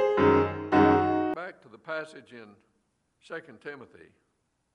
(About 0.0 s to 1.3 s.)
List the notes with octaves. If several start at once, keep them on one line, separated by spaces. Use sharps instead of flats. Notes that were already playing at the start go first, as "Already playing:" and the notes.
Already playing: G#4 C5
F#2 D#3 G#3
F#2 D#3 G#3 D#4 F#4